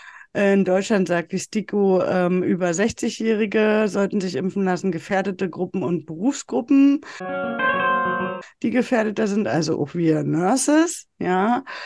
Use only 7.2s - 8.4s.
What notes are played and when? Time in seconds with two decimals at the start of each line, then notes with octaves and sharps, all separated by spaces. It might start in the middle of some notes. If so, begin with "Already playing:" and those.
Already playing: F#3 C#5
7.29 C#4
7.44 A#3
7.59 C#4 C5
7.69 F#3 C#5
7.80 C5
7.89 A#3
8.05 F#3
8.20 F#3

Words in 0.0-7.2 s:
In Deutschland sagt die STIKO, ähm, über 60-Jährige sollten sich impfen lassen, gefährdete Gruppen und Berufsgruppen,